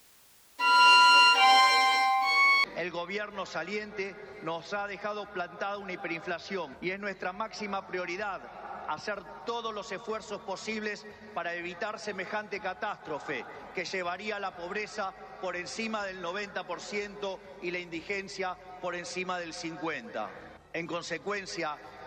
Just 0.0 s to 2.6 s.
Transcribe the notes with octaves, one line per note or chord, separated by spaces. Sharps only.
B5 F6
G5 C6
C#6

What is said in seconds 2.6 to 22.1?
El gobierno saliente nos ha dejado plantada una hiperinflación y es nuestra máxima prioridad hacer todos los esfuerzos posibles para evitar semejante catástrofe que llevaría a la pobreza por encima del 90% y la indigencia por encima del 50%. En consecuencia,